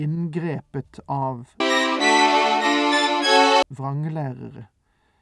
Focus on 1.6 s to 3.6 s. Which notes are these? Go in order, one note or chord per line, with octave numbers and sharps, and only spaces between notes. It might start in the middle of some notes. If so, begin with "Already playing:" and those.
Already playing: C4 E4 G4
A#6
A3 D4 F#4 A4 B6
D4 F4 A4 A#6
A6
C#4 F#4 A4 G#6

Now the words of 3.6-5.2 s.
vranglærere